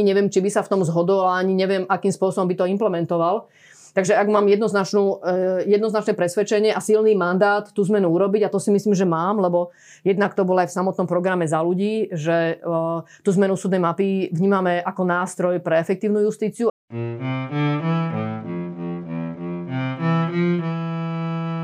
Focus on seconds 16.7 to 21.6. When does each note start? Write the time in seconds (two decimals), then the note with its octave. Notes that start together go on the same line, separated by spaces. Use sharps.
16.91 A#2
17.22 C3
17.53 D3
17.83 E3
18.15 A2
18.45 F2
18.76 F2
19.07 E2
19.38 F2
19.69 C3
20.01 E3
20.31 F3
20.62 E3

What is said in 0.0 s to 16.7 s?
neviem, či by sa v tom zhodol a ani neviem, akým spôsobom by to implementoval. Takže ak mám jednoznačnú, eh, jednoznačné presvedčenie a silný mandát tú zmenu urobiť, a to si myslím, že mám, lebo jednak to bolo aj v samotnom programe za ľudí, že tú zmenu súdnej mapy vnímame ako nástroj pre efektívnu justíciu